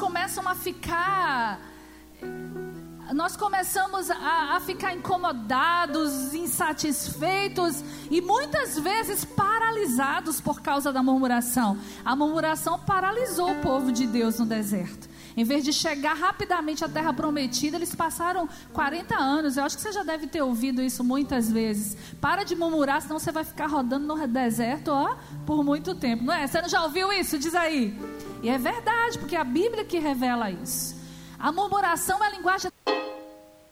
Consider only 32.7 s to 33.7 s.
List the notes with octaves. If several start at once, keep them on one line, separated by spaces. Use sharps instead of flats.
D#4 G#4 C5